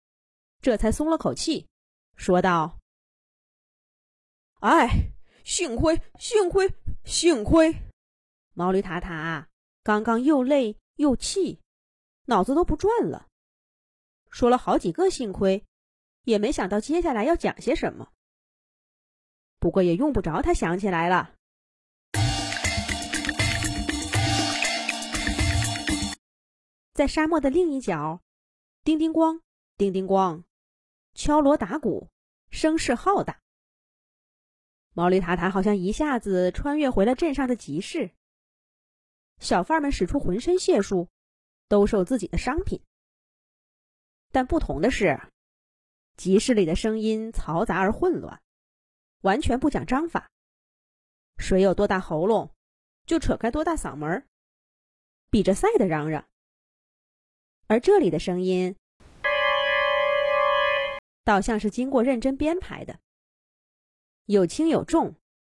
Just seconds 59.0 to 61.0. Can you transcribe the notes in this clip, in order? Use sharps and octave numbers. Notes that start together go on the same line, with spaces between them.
C#5 D5 G#5 B5 C6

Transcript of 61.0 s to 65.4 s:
倒像是经过认真编排的，有轻有重，